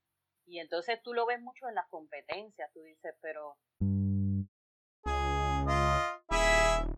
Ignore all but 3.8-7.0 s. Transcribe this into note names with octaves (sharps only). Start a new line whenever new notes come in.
G2
C#2 G#4
F4 D#5
D#1 E4 G#4 E5